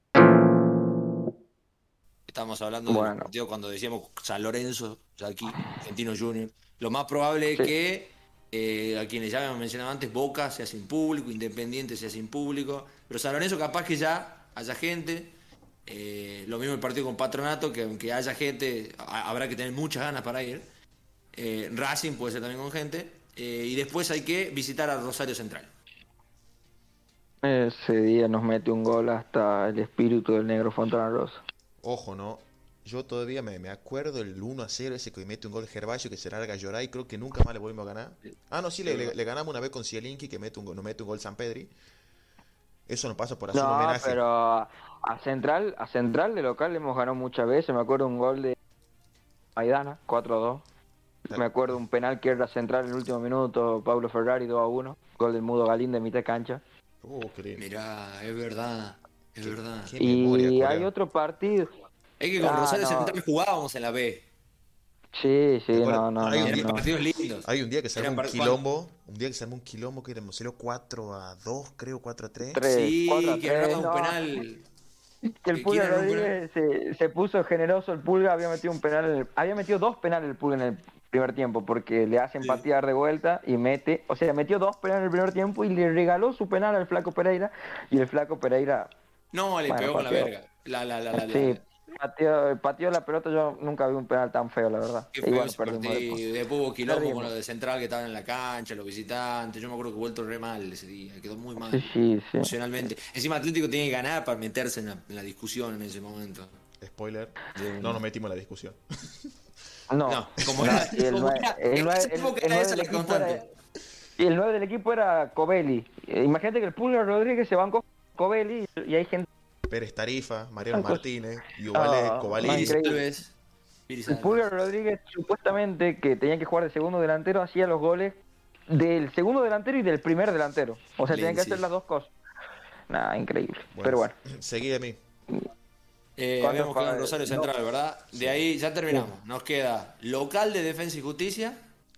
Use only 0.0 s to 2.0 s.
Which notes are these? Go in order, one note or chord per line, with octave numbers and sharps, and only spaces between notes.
A#2 E3 F3 A3 C#4